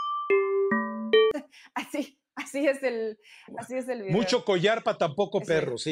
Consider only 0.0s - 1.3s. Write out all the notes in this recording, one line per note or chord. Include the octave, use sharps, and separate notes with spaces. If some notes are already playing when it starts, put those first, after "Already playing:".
Already playing: D6
G4
A3
A4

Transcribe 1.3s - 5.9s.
así, así es el, así es el video. Mucho collar para tan poco perro, sí.